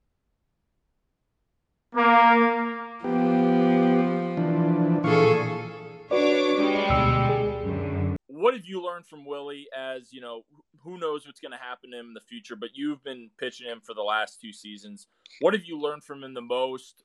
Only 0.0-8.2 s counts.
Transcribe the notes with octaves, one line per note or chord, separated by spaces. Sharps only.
A#3
F3 B3 G4
E3 F3 D4
A#2 E3 G#4 A4 F5 C#6
D4 F#4 B4 C#5 D5 D6
G3 G#3
D2 B2 E6
G#4
F#2 D3